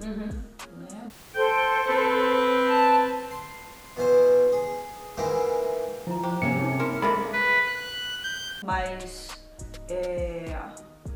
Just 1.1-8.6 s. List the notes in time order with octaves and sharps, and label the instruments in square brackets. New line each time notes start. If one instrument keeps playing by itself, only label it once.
[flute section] A4 C5 [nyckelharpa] G5
[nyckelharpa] C4 B4
[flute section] A5
[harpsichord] C6
B2 E3 C5
G#4
G#2 E3 A#3 E4 G5
[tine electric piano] F3 [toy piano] E4 A#5
[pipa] G4 [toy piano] C5
[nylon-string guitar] C3 A#3 C#4 [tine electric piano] C#7
[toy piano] D#4 G#4 C#5
[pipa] E4 A#4 [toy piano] C6
[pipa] C3 F3 A#3 [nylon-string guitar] G#3 [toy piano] A4 E5 [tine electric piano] B5
[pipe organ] B4
F#6
G6